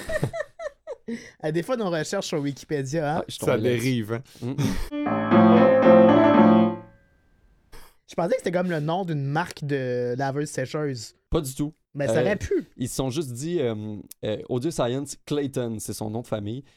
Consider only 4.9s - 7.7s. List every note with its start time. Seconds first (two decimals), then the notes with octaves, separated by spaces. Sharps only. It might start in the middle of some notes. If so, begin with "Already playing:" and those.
Already playing: D4
5.06 A1
5.31 A2 F3
5.52 B3
5.57 A1 C4
5.82 A2 F3 C4
6.08 A1 D4
6.16 E4
6.24 D4
6.34 A2 F3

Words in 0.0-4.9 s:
À des fois, nos recherches sur Wikipédia, hein, je Ça dérive, hein? Mm.